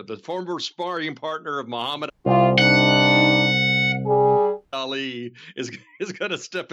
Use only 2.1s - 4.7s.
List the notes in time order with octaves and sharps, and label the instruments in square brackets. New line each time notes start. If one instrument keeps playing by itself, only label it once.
[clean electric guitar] C2 [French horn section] C4 E4 F4
[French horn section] G2 D4 D#4 [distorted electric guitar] F#5
[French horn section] G3 G#4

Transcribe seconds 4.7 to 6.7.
Ali is is going to step